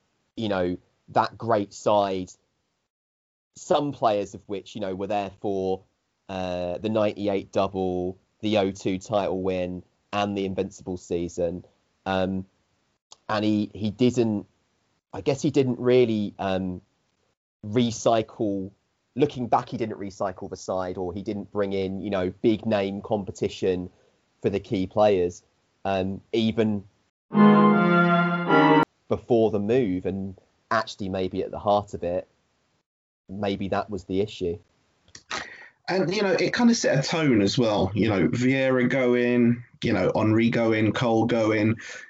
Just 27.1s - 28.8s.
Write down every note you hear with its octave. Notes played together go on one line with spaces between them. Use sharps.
D#3 G#3 B3 F4 F#4 C6
F3 F5
D#3 C#4 D4 G4 A#4 B5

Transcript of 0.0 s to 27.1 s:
you know, that great side, some players of which, you know, were there for uh, the 98 double, the 02 title win, and the Invincible season. Um, and he, he didn't, I guess he didn't really um, recycle. Looking back, he didn't recycle the side, or he didn't bring in, you know, big name competition for the key players. Um, even